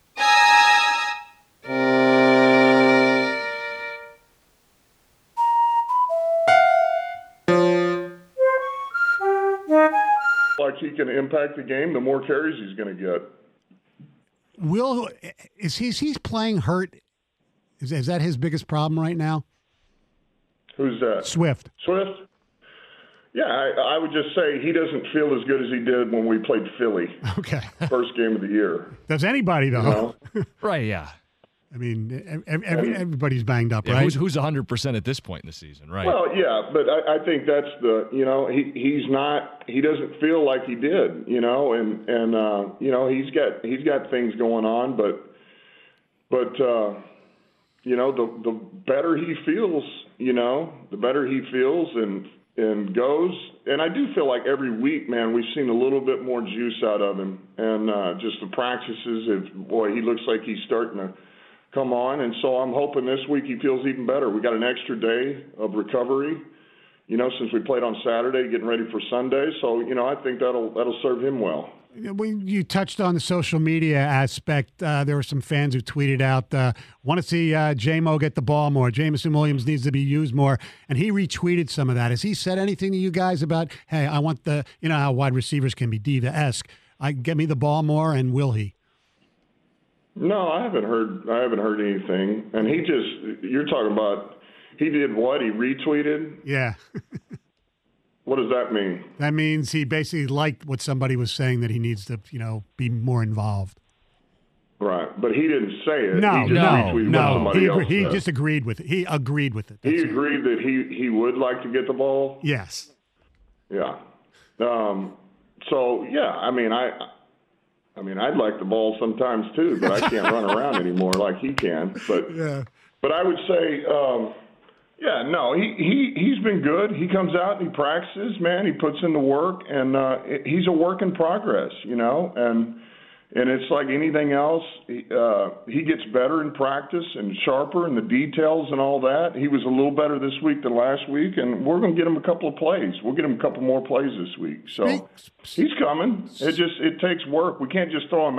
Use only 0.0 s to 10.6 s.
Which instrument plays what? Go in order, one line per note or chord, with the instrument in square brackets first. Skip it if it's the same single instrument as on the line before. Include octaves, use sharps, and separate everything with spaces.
[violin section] G#5 A#5 D#6 E6 G#6
[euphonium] C3 [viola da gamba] A#4 D5
[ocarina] A#5
B5
E5
[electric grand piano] F5 F#5
[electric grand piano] F3 [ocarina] C#5
[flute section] C5
C#6
F6
G4
D#4
G#5
F6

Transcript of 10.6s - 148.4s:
like he can impact the game, the more carries he's going to get. Will is he he's playing hurt? Is, is that his biggest problem right now? Who's that? Swift. Swift. Yeah, I, I would just say he doesn't feel as good as he did when we played Philly. Okay. first game of the year. Does anybody though? You know? right. Yeah. I mean, every, everybody's banged up, yeah, right? Who's, who's 100% at this point in the season, right? Well, yeah, but I, I think that's the, you know, he he's not, he doesn't feel like he did, you know, and and uh, you know he's got he's got things going on, but but uh, you know the the better he feels, you know, the better he feels, and and goes. And I do feel like every week, man, we've seen a little bit more juice out of him, and uh, just the practices. If boy, he looks like he's starting to come on, and so I'm hoping this week he feels even better. We got an extra day of recovery, you know, since we played on Saturday, getting ready for Sunday. So you know, I think that'll that'll serve him well. When you touched on the social media aspect, uh, there were some fans who tweeted out, uh, "Want to see uh, Jamo get the ball more? Jameson Williams needs to be used more." And he retweeted some of that. Has he said anything to you guys about, "Hey, I want the you know how wide receivers can be diva esque? I get me the ball more," and will he? No, I haven't heard. I haven't heard anything. And he just you're talking about. He did what? He retweeted. Yeah. what does that mean? That means he basically liked what somebody was saying that he needs to, you know, be more involved. Right, but he didn't say it. No, he no, no. He, agree, he just agreed with it. He agreed with it. That's he agreed it. that he he would like to get the ball. Yes. Yeah. Um, so yeah, I mean, I I mean, I'd like the ball sometimes too, but I can't run around anymore like he can. But yeah. but I would say, um, yeah, no, he he he's been good. He comes out and he practices, man. He puts in the work, and uh, he's a work in progress, you know, and and it's like anything else. He, uh, he gets better in practice and sharper in the details and all that. He was a little better this week than last week, and we're going to get him a couple of plays. We'll get him a couple more plays this week. So he's coming. It just it takes work. We can't just throw him